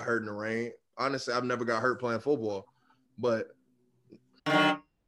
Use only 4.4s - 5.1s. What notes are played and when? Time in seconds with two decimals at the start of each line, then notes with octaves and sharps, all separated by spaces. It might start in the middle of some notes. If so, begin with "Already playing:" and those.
4.46 D3
4.50 D#3
4.53 F#3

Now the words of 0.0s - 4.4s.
hurt in the rain. Honestly, I've never got hurt playing football. But